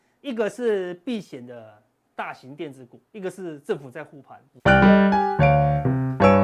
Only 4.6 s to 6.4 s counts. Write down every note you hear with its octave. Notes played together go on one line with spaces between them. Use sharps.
C2 D5 G5 F6 F#6 D7
G3 A4 D#5
G4 G#5
D2 C#5 F5 D7
C3
G2 B4 C#5 G#5 E6 D7